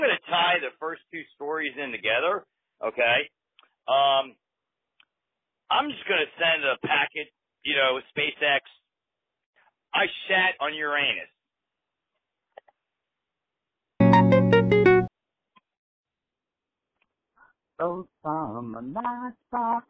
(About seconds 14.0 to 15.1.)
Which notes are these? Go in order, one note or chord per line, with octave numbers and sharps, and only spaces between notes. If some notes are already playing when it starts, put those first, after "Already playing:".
Already playing: A#2 F#3 C#4
A#5
C5
A#4
G#4
F#4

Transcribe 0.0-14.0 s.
going to tie the first two stories in together. Okay. Um, I'm just going to send a packet, you know, SpaceX. I shat on Uranus.